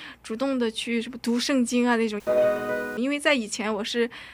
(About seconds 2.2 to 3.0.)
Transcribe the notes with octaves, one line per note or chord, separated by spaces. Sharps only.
B2 G#3 B3 D#4 D#5
D#5 F#5
D#5
B4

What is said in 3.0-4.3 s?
因为在以前我是